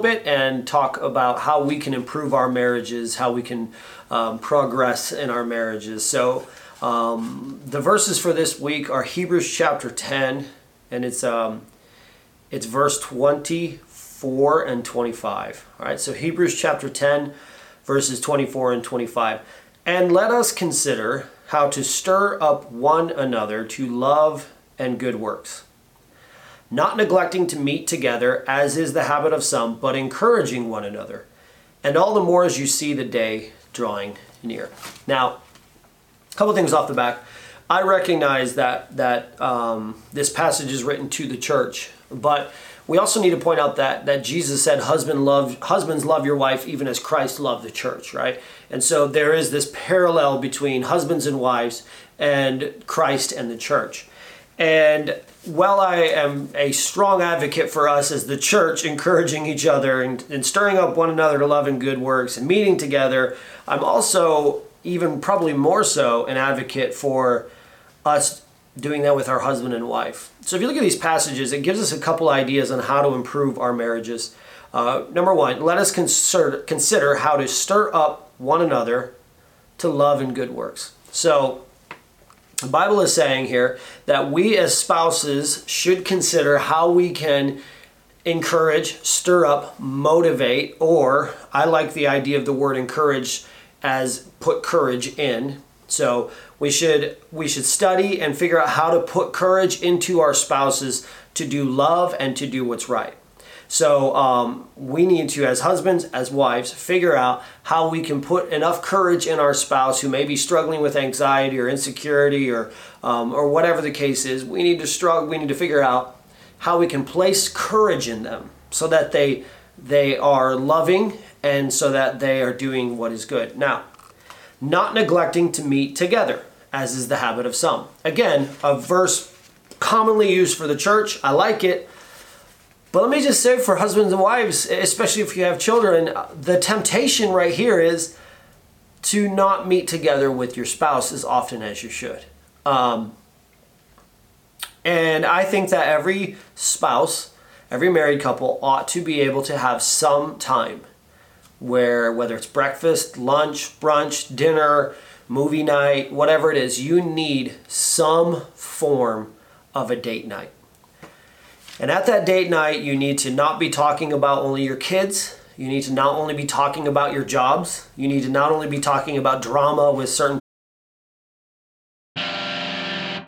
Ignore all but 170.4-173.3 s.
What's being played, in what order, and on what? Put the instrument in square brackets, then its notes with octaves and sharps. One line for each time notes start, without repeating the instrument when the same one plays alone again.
[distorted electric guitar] F2 G3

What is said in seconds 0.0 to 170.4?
bit and talk about how we can improve our marriages, how we can um, progress in our marriages. So um, the verses for this week are Hebrews chapter 10, and it's um, it's verse 20 24 and 25. All right, so Hebrews chapter 10, verses 24 and 25. And let us consider how to stir up one another to love and good works, not neglecting to meet together, as is the habit of some, but encouraging one another, and all the more as you see the day drawing near. Now, a couple things off the back. I recognize that that um, this passage is written to the church, but we also need to point out that that Jesus said, "Husband love husbands love your wife even as Christ loved the church." Right, and so there is this parallel between husbands and wives and Christ and the church. And while I am a strong advocate for us as the church encouraging each other and, and stirring up one another to love and good works and meeting together, I'm also even probably more so an advocate for us doing that with our husband and wife. So if you look at these passages, it gives us a couple ideas on how to improve our marriages. Uh, number one, let us consider, consider how to stir up one another to love and good works. So the Bible is saying here that we as spouses should consider how we can encourage, stir up, motivate, or I like the idea of the word encourage as put courage in. So we should we should study and figure out how to put courage into our spouses to do love and to do what's right. So um, we need to, as husbands, as wives, figure out how we can put enough courage in our spouse who may be struggling with anxiety or insecurity or um, or whatever the case is. We need to struggle. We need to figure out how we can place courage in them so that they they are loving and so that they are doing what is good. Now, not neglecting to meet together, as is the habit of some. Again, a verse commonly used for the church. I like it. But let me just say for husbands and wives, especially if you have children, the temptation right here is to not meet together with your spouse as often as you should. Um, and I think that every spouse, every married couple ought to be able to have some time where whether it's breakfast, lunch, brunch, dinner, movie night, whatever it is, you need some form of a date night. And at that date night, you need to not be talking about only your kids. You need to not only be talking about your jobs. You need to not only be talking about drama with certain